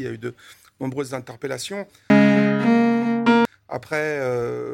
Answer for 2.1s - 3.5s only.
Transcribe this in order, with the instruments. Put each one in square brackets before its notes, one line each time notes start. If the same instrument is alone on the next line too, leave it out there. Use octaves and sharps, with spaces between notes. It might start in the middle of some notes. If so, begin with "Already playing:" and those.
Already playing: [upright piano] C#3 [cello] G#3
[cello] A#3
[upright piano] A#3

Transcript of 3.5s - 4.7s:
Après,